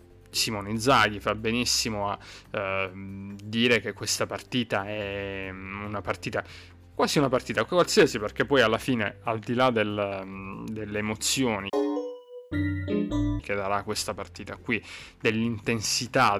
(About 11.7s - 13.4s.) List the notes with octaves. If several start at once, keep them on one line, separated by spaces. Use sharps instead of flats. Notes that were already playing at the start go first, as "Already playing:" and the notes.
D4 G#4 C#5 F#5 A#5 C6
B4
F#2 D#3 D4 F6 A#6 B6
F3 G#3 D4
G1 A2 D4 D5 B5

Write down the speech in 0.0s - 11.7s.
Simone Inzaghi, fa benissimo a eh, dire che questa partita è una partita quasi una partita qualsiasi perché poi alla fine al di là del, delle emozioni